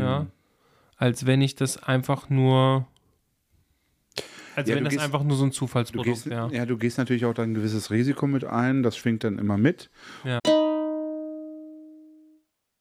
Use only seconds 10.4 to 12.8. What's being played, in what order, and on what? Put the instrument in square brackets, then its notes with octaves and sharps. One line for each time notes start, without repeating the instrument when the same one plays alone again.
[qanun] D#4 B5